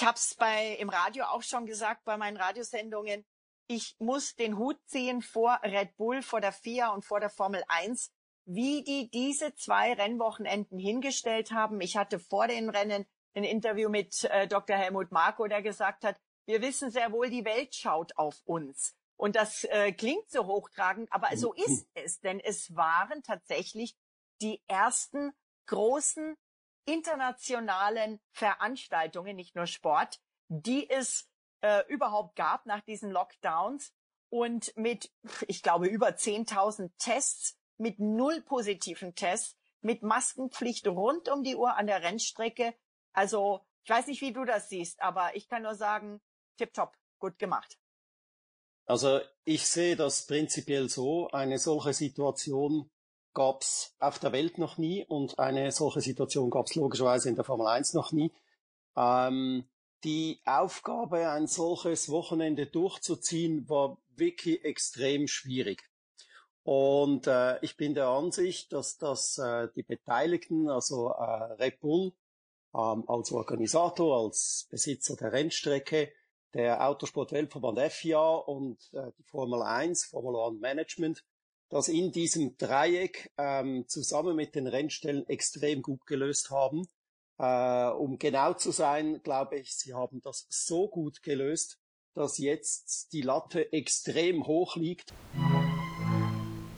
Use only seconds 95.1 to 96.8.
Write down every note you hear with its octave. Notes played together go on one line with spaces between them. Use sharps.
E2 C#3 E3 B5
C6
A2 E3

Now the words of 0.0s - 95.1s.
habe es bei im Radio auch schon gesagt bei meinen Radiosendungen. Ich muss den Hut ziehen vor Red Bull, vor der FIA und vor der Formel 1, wie die diese zwei Rennwochenenden hingestellt haben. Ich hatte vor den Rennen ein Interview mit äh, Dr. Helmut Marko, der gesagt hat, wir wissen sehr wohl, die Welt schaut auf uns. Und das äh, klingt so hochtragend, aber so ist es, denn es waren tatsächlich die ersten großen internationalen Veranstaltungen, nicht nur Sport, die es äh, überhaupt gab nach diesen Lockdowns und mit, ich glaube, über 10.000 Tests, mit null positiven Tests, mit Maskenpflicht rund um die Uhr an der Rennstrecke. Also ich weiß nicht, wie du das siehst, aber ich kann nur sagen, tipptopp, gut gemacht. Also ich sehe das prinzipiell so, eine solche Situation gab es auf der Welt noch nie und eine solche Situation gab es logischerweise in der Formel 1 noch nie. Ähm, die Aufgabe, ein solches Wochenende durchzuziehen, war wirklich extrem schwierig. Und äh, ich bin der Ansicht, dass das äh, die Beteiligten, also äh, Red Bull ähm, als Organisator, als Besitzer der Rennstrecke, der Autosport-Weltverband FIA und äh, die Formel 1, Formel 1 Management, das in diesem Dreieck ähm, zusammen mit den Rennstellen extrem gut gelöst haben. Äh, um genau zu sein, glaube ich, sie haben das so gut gelöst, dass jetzt die Latte extrem hoch liegt